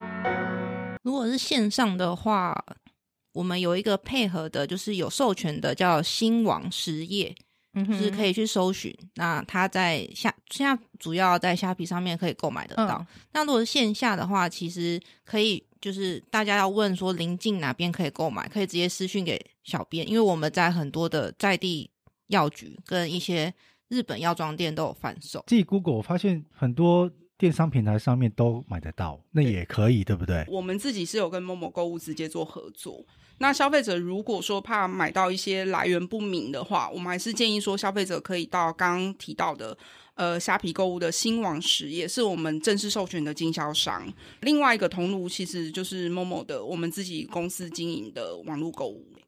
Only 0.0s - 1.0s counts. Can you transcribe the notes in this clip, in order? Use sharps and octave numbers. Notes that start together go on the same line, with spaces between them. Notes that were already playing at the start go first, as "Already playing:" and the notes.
Already playing: F#2 F#3 A3
A2 F#3 B3 F#5